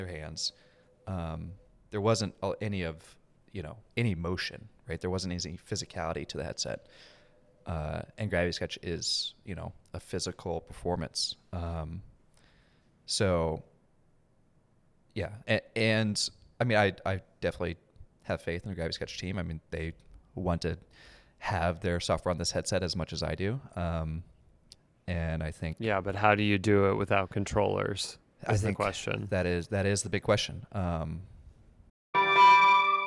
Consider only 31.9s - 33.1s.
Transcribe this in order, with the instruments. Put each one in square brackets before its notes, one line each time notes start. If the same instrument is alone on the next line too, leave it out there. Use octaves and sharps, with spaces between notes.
[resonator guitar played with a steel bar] G3 [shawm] D6
[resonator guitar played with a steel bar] G3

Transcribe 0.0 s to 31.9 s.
their hands. Um, there wasn't any of you know any motion, right? There wasn't any physicality to the headset. Uh, and Gravity Sketch is you know a physical performance. Um, so yeah, and, and I mean, I I definitely have faith in the Gravity Sketch team. I mean, they want to have their software on this headset as much as I do, um, and I think Yeah, but how do you do it without controllers? I Is the think question. that is that is the big question. Um,